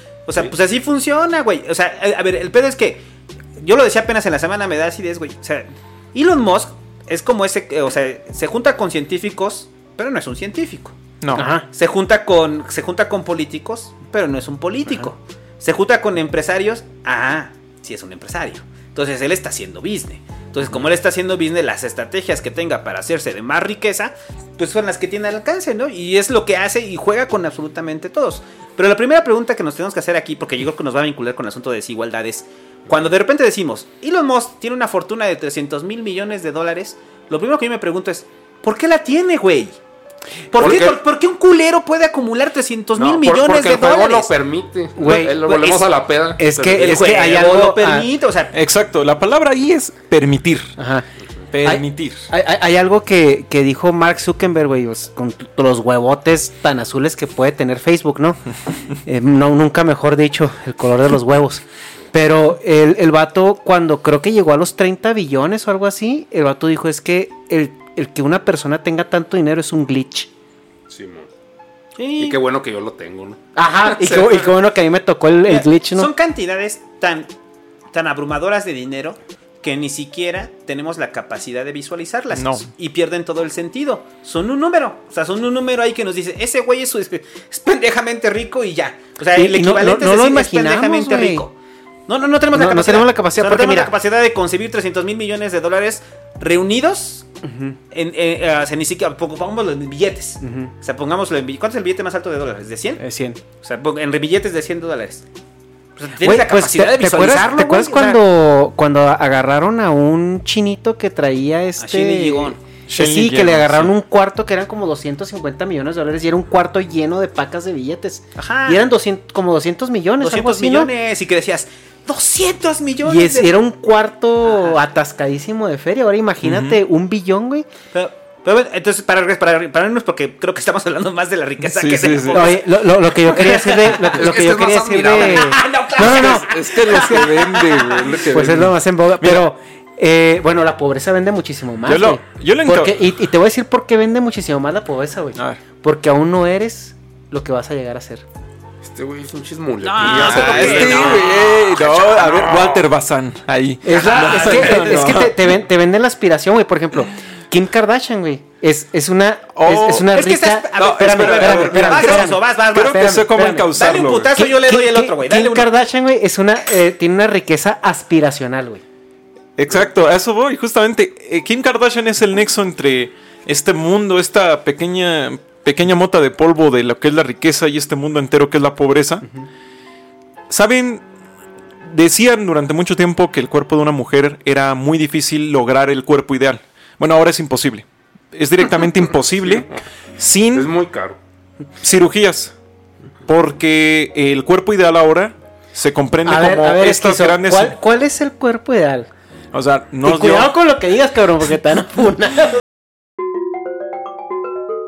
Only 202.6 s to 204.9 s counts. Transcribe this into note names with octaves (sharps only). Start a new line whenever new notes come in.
F#4
F4
F#5
C5
D5
G5
D6
G#5
F#4
B4
D#5
A4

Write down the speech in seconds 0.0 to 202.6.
O sea, Sí. pues así funciona, güey. O sea, a a ver, el pedo es que yo lo decía apenas en la semana, me da acidez, güey. O sea, Elon Musk es como ese, eh, o sea, se junta con científicos, pero no es un científico. No. Ajá. Se junta con se junta con políticos, pero no es un político. Se junta con empresarios, ah, sí es un empresario. Entonces él está haciendo business. Entonces, como él está haciendo business, las estrategias que tenga para hacerse de más riqueza, pues son las que tiene al alcance, ¿no? Y es lo que hace y juega con absolutamente todos. Pero la primera pregunta que nos tenemos que hacer aquí, porque yo creo que nos va a vincular con el asunto de desigualdades, cuando de repente decimos, Elon Musk tiene una fortuna de 300 mil millones de dólares, lo primero que yo me pregunto es, ¿por qué la tiene, güey? ¿Por, Porque- qué, por- por qué un culero puede acumular 300 No, mil millones porque de el juego dólares? lo permite. Güey, volvemos es- a la peda. es que- el es que hay algo- lo permite, o sea, Exacto, la palabra ahí es permitir. Ajá. Permitir. Hay, hay- hay algo que, que dijo Mark Zuckerberg, güey, con los huevotes tan azules que puede tener Facebook, ¿no? Eh, no nunca mejor dicho, el color de los huevos. Pero el, el vato, cuando creo que llegó a los 30 billones o algo así, el vato dijo es que el, el que una persona tenga tanto dinero es un glitch. Sí, mo. sí. Y qué bueno que yo lo tengo, ¿no? Ajá. Y, qué, y qué bueno que a mí me tocó el, glitch, ¿no? Son cantidades tan, tan abrumadoras de dinero que ni siquiera tenemos la capacidad de visualizarlas. No. Y pierden todo el sentido. Son un número. O sea, son un número ahí que nos dice, ese güey es, es pendejamente rico y ya. O sea, Y- el no- equivalente no- no es lo es imaginamos, pendejamente rico. No, no, no tenemos No, la no capacidad. tenemos la capacidad, O sea, no tenemos mira- la capacidad de concebir 300 mil millones de dólares reunidos. en, eh, o sea, ni siquiera, pon- pongámoslo en billetes. O sea, pongámoslo en billetes. ¿Cuánto es el billete más alto de dólares? ¿De 100? Eh, 100. O sea, en billetes de 100 dólares. O sea, tienes Güey, la pues, capacidad ¿te, de te acuerdas, visualizarlo, ¿te acuerdas? O sea, cuando, cuando agarraron a un chinito que traía este... Gon. Que sí, Shinji que le agarraron sí. un cuarto que eran como 250 millones de dólares y era un cuarto lleno de pacas de billetes. Ajá. Y eran 200, como 200 millones. algo 200 así, ¿no? millones. Y que decías, 200 millones. Y es- de- era un cuarto atascadísimo de feria. Ahora imagínate un billón, güey. Pero, pero bueno, entonces, para, para, para irnos, porque creo que estamos hablando más de la riqueza Sí, que sí, de la sí. Oye, lo, lo- lo que yo quería decir de. Lo, que que yo quería decir de. admirable. No, no, no. Es que lo que vende, güey. es lo que Pues es lo más en boga. Pero, eh, bueno, la pobreza vende muchísimo más. Yo lo- yo lo Porque- y, y te voy a decir por qué vende muchísimo más la pobreza, güey. Porque aún no eres lo que vas a llegar a ser. Este güey es un chismule. No, ah, que- Este, no. güey, no, a ver, Walter Bazán, ahí. Es, la- No, es que, no, es que no. te, te ven- te venden la aspiración, güey. Por ejemplo, Kim Kardashian, güey. Es, es una, Oh. es, es una rica. estás- a No, ver, espérame, espera, espérame, espera, espérame, espera, vas, espera. vas, vas, Creo vas, que espérame, sé cómo espérame. encauzarlo, Dale un güey. putazo, yo le doy el Kim- otro, güey. Kim. Kardashian, güey, es una, eh, tiene una riqueza aspiracional, güey. Exacto, a eso voy, justamente. Eh, Kim Kardashian es el nexo entre este mundo, esta pequeña, pequeña mota de polvo de lo que es la riqueza y este mundo entero que es la pobreza. Saben, decían durante mucho tiempo que el cuerpo de una mujer era muy difícil lograr el cuerpo ideal. Bueno, ahora es imposible. Es directamente imposible sin Es muy caro. cirugías. Porque el cuerpo ideal ahora se comprende A ver, como a ver, estas grandes. ¿cuál, cuál es el cuerpo ideal? O sea, no cuidado con lo que digas, cabrón, porque te van a funar.